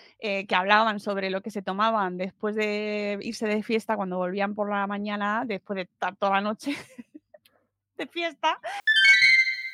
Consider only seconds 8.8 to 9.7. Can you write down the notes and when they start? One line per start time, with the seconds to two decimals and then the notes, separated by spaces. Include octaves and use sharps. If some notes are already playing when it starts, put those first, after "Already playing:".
8.87 A6
8.96 G6
9.04 C#7
9.13 B6
9.22 C7